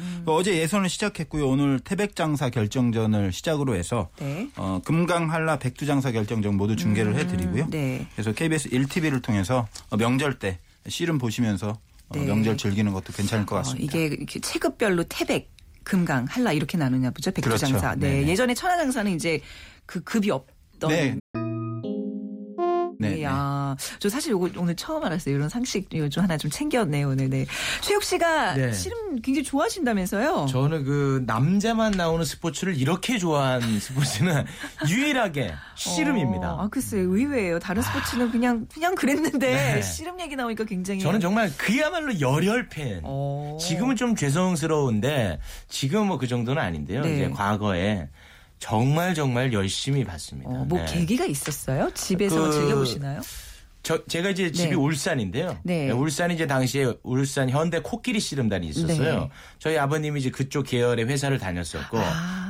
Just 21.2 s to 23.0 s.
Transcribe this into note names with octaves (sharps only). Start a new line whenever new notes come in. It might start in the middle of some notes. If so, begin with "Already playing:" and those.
A#2 E4 D#6
G3 G#3 C4
F4